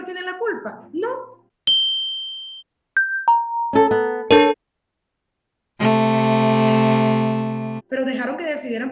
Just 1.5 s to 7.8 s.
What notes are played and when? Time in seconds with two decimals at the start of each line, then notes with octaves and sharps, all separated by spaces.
1.67 G7
2.97 G6
3.28 A#5
3.73 C#4 A4
3.91 B3
4.31 D4 A4 A#4 C#5
5.79 C3 A3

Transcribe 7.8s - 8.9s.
pero dejaron que decidieran